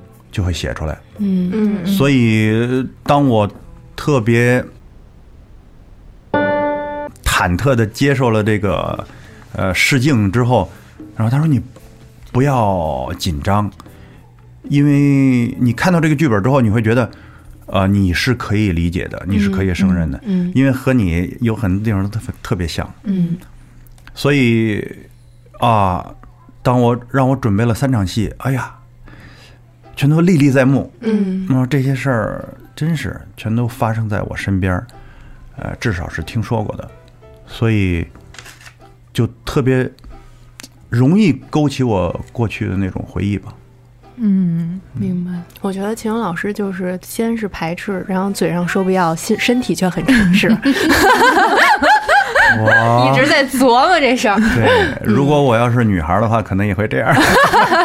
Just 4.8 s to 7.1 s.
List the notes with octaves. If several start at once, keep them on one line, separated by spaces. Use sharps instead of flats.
D4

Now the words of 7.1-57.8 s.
忐忑的接受了这个呃试镜之后，然后他说：“你不要紧张，因为你看到这个剧本之后，你会觉得，呃，你是可以理解的，你是可以胜任的，嗯因为和你有很多地方都特特别像。嗯所以啊，当我让我准备了三场戏，哎呀，全都历历在目。嗯嗯，这些事儿真是全都发生在我身边，呃，至少是听说过的，所以就特别容易勾起我过去的那种回忆吧。嗯，明白。我觉得秦勇老师就是先是排斥，然后嘴上说不要，心身体却很诚实，我一直在琢磨这事儿。对，如果我要是女孩儿的话，可能也会这样。